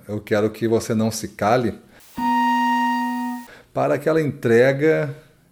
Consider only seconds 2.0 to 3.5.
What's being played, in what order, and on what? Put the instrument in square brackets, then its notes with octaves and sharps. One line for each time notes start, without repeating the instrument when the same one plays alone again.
[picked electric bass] B3 [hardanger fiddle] A#5